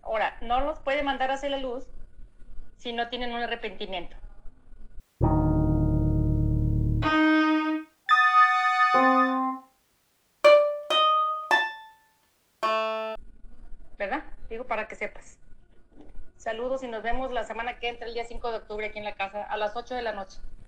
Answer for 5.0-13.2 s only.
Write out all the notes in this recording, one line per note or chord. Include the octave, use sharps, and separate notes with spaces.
D1 D#3
D#4
F#5 D#6 A6
C4
D5
D#5
A5
A3